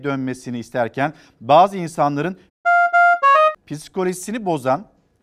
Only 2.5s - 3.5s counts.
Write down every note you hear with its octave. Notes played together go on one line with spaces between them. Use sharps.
F5
F5
C#5
D#5